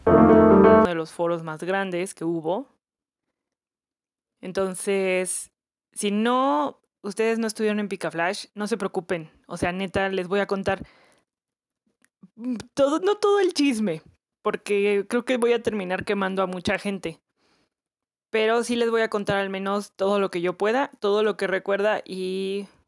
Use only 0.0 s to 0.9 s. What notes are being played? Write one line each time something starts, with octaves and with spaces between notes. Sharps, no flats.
F2 D#3 A3
A#3
A3
G3
A3